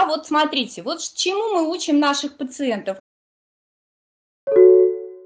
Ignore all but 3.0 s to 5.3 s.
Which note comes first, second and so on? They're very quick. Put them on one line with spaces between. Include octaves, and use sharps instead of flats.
C#5 A4 F#4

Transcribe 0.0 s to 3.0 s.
Вот смотрите, вот чему мы учим наших пациентов.